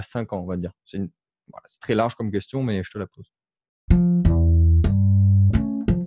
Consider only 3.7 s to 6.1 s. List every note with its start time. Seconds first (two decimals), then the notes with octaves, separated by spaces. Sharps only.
3.90 F3
4.25 E2
4.84 G2
5.53 A3 C#4
5.88 F3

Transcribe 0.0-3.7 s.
5 ans, on va dire. C'est très large comme question, mais je te la pose.